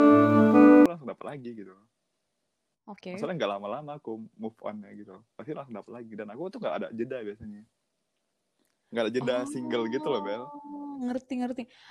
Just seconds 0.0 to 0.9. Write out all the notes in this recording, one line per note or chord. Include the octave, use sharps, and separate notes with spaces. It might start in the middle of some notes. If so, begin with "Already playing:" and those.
Already playing: A3 D4
A2
A3
B3 D4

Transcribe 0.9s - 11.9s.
langsung dapat lagi gitu oke maksudnya nggak lama-lama aku move on ya gitu pasti langsung dapat lagi dan aku tuh nggak ada jeda biasanya nggak ada jeda single gitu loh bel Oh, ngerti ngerti